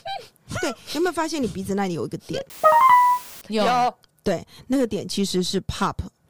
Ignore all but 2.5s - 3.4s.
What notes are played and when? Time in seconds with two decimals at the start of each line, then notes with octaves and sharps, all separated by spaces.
2.63 D#5
2.72 A#5
2.81 C6
2.89 B5